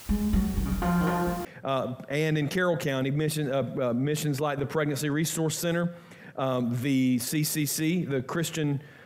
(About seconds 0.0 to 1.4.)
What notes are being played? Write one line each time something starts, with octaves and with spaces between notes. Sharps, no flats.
G#3
F#3
D#3
C#3
D#3
F3
D#3
F3
F3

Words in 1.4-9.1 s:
uh, and in Carroll County, mission, uh, uh, missions like the Pregnancy Resource Center, um, the CCC, the Christian